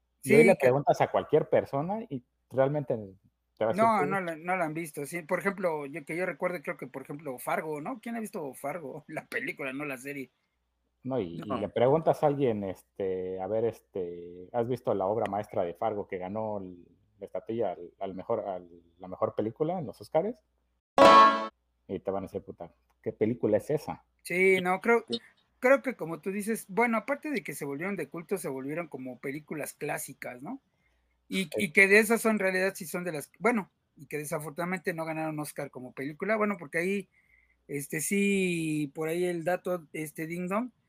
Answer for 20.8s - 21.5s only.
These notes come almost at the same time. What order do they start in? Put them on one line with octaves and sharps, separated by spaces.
C#4 E4 A3